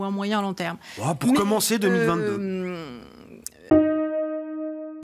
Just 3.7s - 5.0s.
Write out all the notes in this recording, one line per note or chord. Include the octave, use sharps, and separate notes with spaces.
D#4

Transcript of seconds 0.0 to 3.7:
à moyen long terme. Oh, pour Mais, commencer 2022. euh,